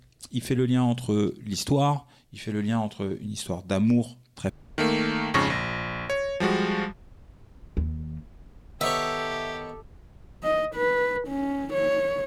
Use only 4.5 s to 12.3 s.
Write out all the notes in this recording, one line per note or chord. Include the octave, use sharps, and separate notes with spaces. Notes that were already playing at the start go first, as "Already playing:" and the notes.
D#3 A3 A#3
F2 G#2 C#3 C#6 A#6
A#1
C#5
F3 G3 G#3 F#4
D#2
D#3 B3 G4 A4 C#5 E5
D#5
B4
C#4
C#5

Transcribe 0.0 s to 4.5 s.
il fait le lien entre l'histoire il fait le lien entre une histoire d'amour très